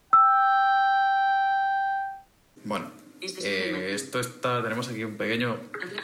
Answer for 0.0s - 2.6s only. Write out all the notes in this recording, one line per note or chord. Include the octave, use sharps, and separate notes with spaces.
G5 E6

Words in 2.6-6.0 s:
Bueno, eh, el iMac. esto está. Tenemos aquí un pequeño